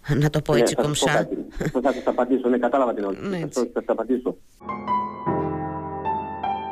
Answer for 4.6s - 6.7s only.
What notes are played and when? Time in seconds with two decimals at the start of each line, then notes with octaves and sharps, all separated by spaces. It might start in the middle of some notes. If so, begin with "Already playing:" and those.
Already playing: E2 F3 C#6
4.69 C6
4.88 B5
5.26 F2 C3 D#3 G3
6.05 A5
6.43 G5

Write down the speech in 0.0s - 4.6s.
Να το πω ναι, έτσι ναι, κομψά. Θα σας απαντήσω, ναι, κατάλαβα την ερώτηση. Ναι, θα σας απαντήσω.